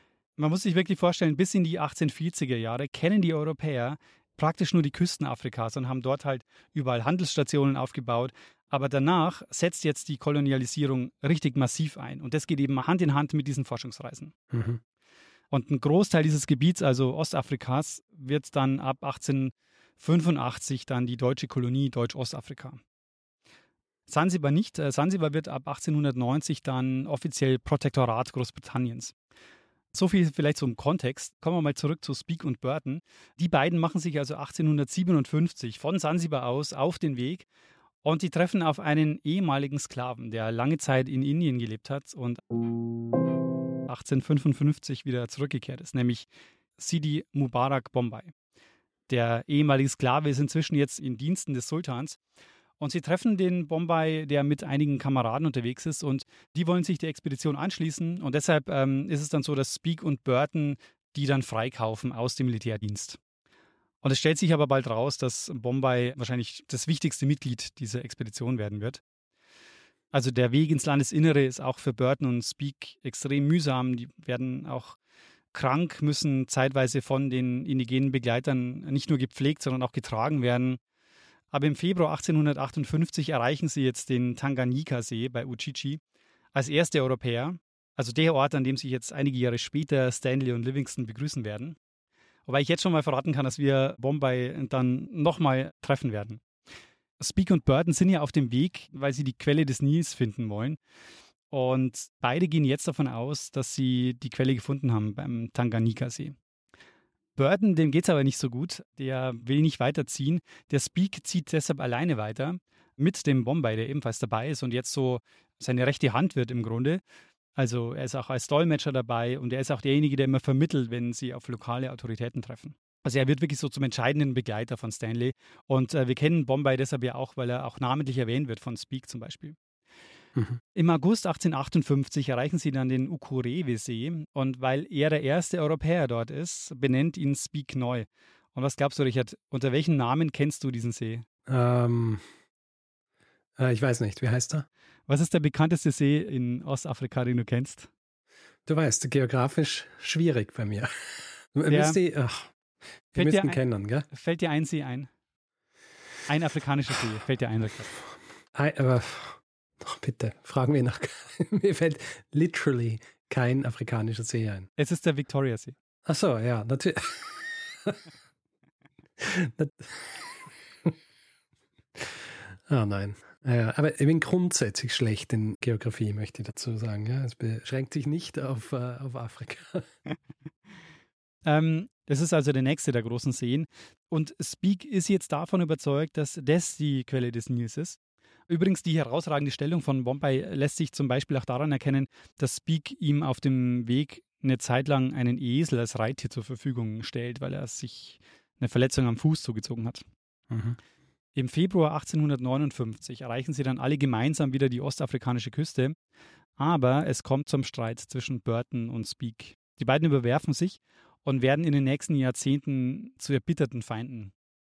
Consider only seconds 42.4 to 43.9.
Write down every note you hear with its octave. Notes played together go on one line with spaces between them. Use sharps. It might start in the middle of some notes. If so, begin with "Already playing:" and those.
A#2
C3 E3 C5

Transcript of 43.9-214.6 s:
1855 wieder zurückgekehrt ist, nämlich Sidi Mubarak Bombay. Der ehemalige Sklave ist inzwischen jetzt in Diensten des Sultans und sie treffen den Bombay, der mit einigen Kameraden unterwegs ist und die wollen sich der Expedition anschließen. Und deshalb ähm, ist es dann so, dass Speak und Burton die dann freikaufen aus dem Militärdienst. Und es stellt sich aber bald raus, dass Bombay wahrscheinlich das wichtigste Mitglied dieser Expedition werden wird. Also der Weg ins Landesinnere ist auch für Burton und Speak extrem mühsam. Die werden auch krank, müssen zeitweise von den indigenen Begleitern nicht nur gepflegt, sondern auch getragen werden. Aber im Februar 1858 erreichen sie jetzt den Tanganyika-See bei Uchichi als erste Europäer, also der Ort, an dem sich jetzt einige Jahre später Stanley und Livingston begrüßen werden. Wobei ich jetzt schon mal verraten kann, dass wir Bombay dann nochmal treffen werden. Speak und Burton sind ja auf dem Weg, weil sie die Quelle des Nils finden wollen. Und beide gehen jetzt davon aus, dass sie die Quelle gefunden haben beim Tanganyika-See. Burton, dem geht es aber nicht so gut. Der will nicht weiterziehen. Der Speak zieht deshalb alleine weiter mit dem Bombay, der ebenfalls dabei ist und jetzt so seine rechte Hand wird im Grunde. Also er ist auch als Dolmetscher dabei und er ist auch derjenige, der immer vermittelt, wenn sie auf lokale Autoritäten treffen. Also er wird wirklich so zum entscheidenden Begleiter von Stanley. Und äh, wir kennen Bombay deshalb ja auch, weil er auch namentlich erwähnt wird von Speak zum Beispiel. Mhm. Im August 1858 erreichen sie dann den Ukureve-See und weil er der erste Europäer dort ist, benennt ihn Speak neu. Und was glaubst du, Richard, unter welchen Namen kennst du diesen See? Ähm, äh, ich weiß nicht, wie heißt er? Was ist der bekannteste See in Ostafrika, den du kennst? Du weißt, geografisch schwierig bei mir. Ja. Müsste, ach, wir müssten kennen, gell? Fällt dir ein See ein? Ein afrikanischer See, fällt dir ein, Richard? Ein, aber Ach, bitte, fragen wir nach. Mir fällt literally kein afrikanischer See ein. Es ist der Victoria-See. Ach so, ja, natürlich. Ah, oh nein. Ja, aber ich bin grundsätzlich schlecht in Geografie, möchte ich dazu sagen. Ja, es beschränkt sich nicht auf, uh, auf Afrika. ähm, das ist also der nächste der großen Seen. Und Speak ist jetzt davon überzeugt, dass das die Quelle des Nils ist. Übrigens, die herausragende Stellung von Bombay lässt sich zum Beispiel auch daran erkennen, dass Speak ihm auf dem Weg eine Zeit lang einen Esel als Reittier zur Verfügung stellt, weil er sich eine Verletzung am Fuß zugezogen hat. Mhm. Im Februar 1859 erreichen sie dann alle gemeinsam wieder die ostafrikanische Küste, aber es kommt zum Streit zwischen Burton und Speak. Die beiden überwerfen sich und werden in den nächsten Jahrzehnten zu erbitterten Feinden.